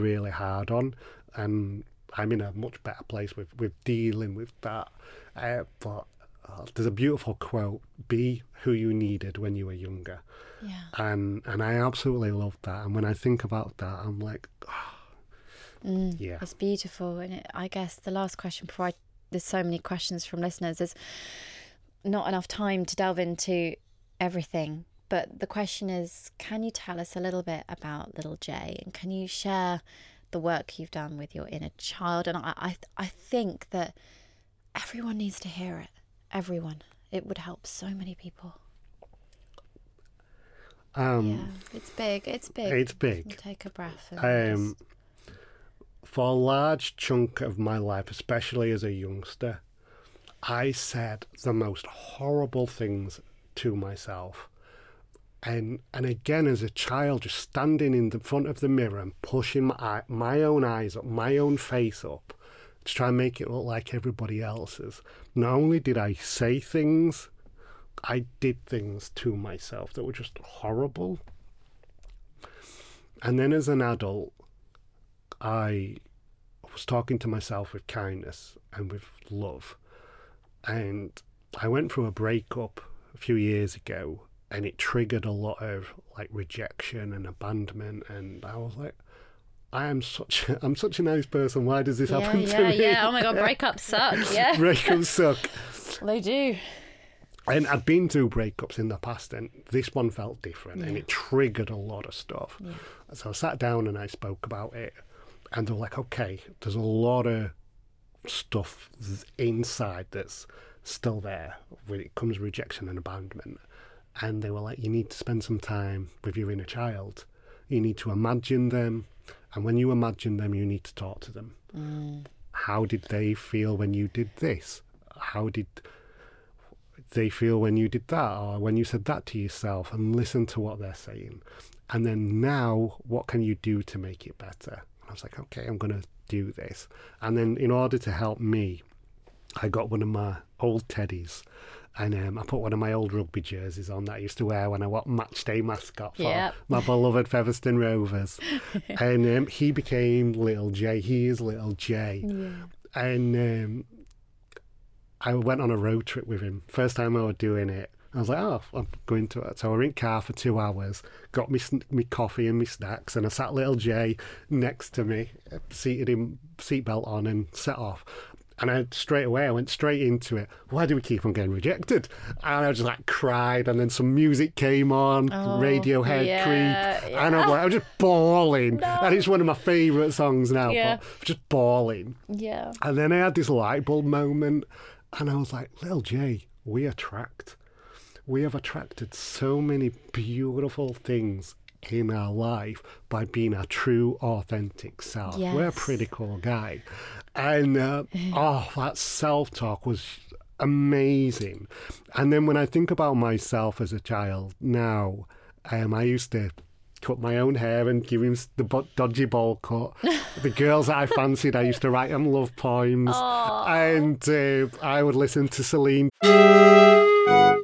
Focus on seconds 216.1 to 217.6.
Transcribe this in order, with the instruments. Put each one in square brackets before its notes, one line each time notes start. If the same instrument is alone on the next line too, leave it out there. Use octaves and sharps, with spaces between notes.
[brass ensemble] G3 G4 E5 [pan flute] G#4
[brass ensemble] G1 B4 F#5